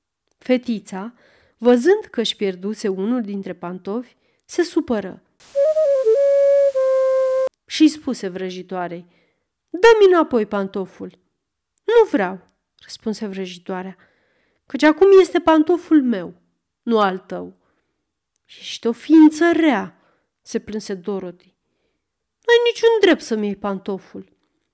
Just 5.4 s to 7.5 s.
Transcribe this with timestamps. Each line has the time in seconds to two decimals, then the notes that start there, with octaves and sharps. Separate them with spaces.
5.55 C#5
5.65 D#5
5.75 D#5
5.85 C#5
5.95 C5
6.05 A4
6.15 C#5
6.75 C5